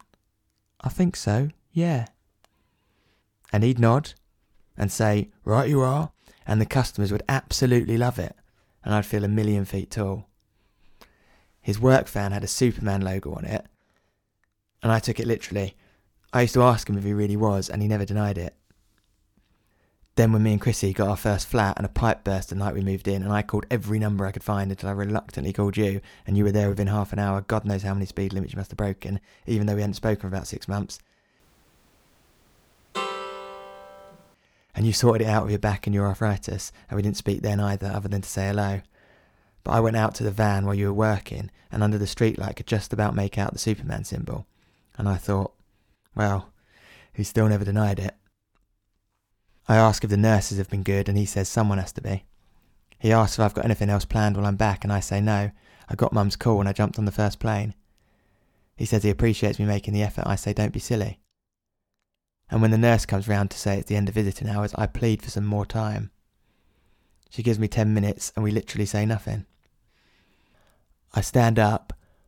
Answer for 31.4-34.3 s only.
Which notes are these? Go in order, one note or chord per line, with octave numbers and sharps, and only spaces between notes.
G3 G4 A4 B4 C5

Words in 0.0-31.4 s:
I think so, yeah. And he'd nod and say, Right you are, and the customers would absolutely love it, and I'd feel a million feet tall. His work van had a Superman logo on it, and I took it literally. I used to ask him if he really was, and he never denied it. Then, when me and Chrissy got our first flat and a pipe burst the night we moved in, and I called every number I could find until I reluctantly called you, and you were there within half an hour, God knows how many speed limits you must have broken, even though we hadn't spoken for about six months.